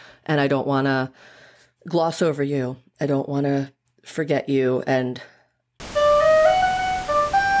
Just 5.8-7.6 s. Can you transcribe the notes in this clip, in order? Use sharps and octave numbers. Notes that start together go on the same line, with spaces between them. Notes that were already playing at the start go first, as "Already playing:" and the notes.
D5
D#5
F#5
F#5
F#5
D5
G5